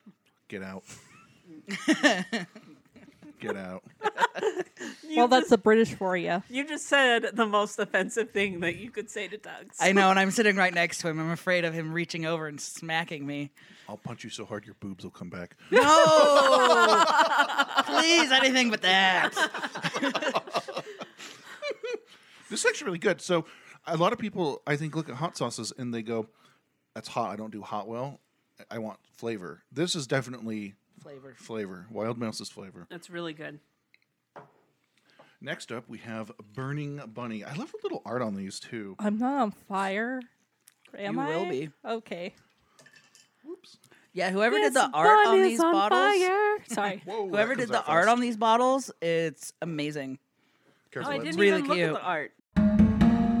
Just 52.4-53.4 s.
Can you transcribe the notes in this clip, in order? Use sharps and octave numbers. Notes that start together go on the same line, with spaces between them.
G#3
A3
A#3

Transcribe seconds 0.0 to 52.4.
Get out. Get out. well, that's the British for you. You just said the most offensive thing that you could say to Doug. I know, and I'm sitting right next to him. I'm afraid of him reaching over and smacking me. I'll punch you so hard your boobs will come back. No! Please, anything but that. This is actually really good. So, a lot of people, I think, look at hot sauces and they go, "That's hot. I don't do hot well. I want flavor." This is definitely Flavor. Flavor. Wild Mouse's flavor. That's really good. Next up, we have Burning Bunny. I love the little art on these too. I'm not on fire. Am You I? will be. Okay. Whoops. Yeah, whoever This did the art bun on is these on bottles. fire. Sorry. Whoa, whoever that did the out art fast. on these bottles, it's amazing. Careful, Oh, I that's- didn't really even look at cute. the art.